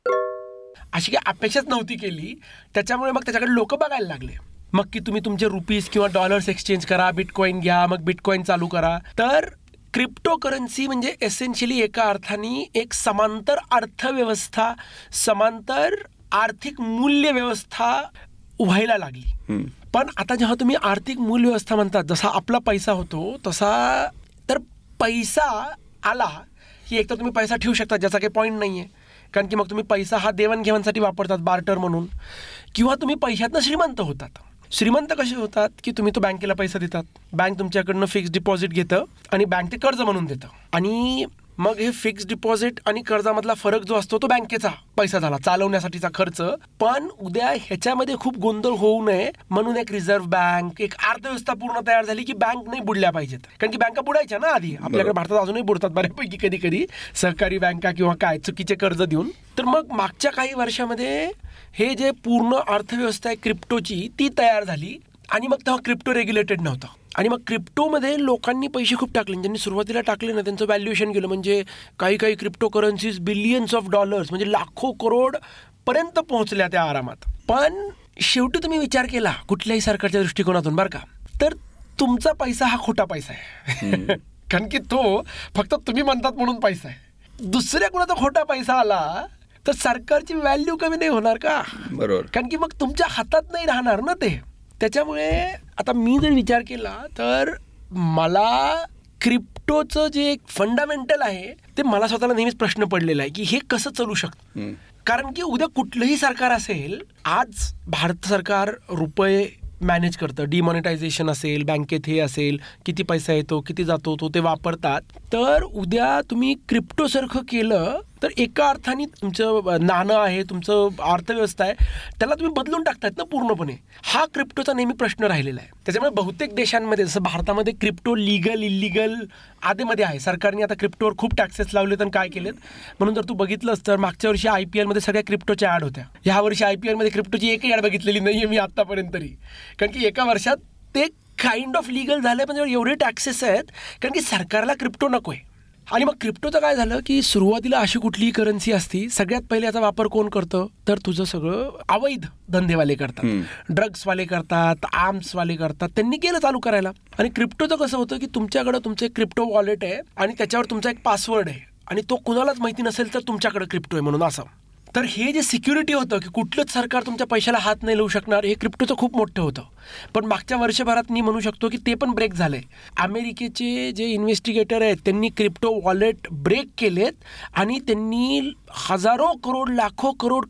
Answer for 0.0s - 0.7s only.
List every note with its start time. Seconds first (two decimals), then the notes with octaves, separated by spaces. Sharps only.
0.06 B4
0.09 G4
0.12 D#5